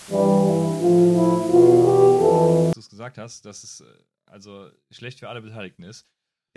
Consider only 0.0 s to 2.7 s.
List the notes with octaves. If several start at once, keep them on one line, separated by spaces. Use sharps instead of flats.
G2 E3 G3
E4
A2 F3 F4
E4
E2 B2 F4
G4
F2 E3 A4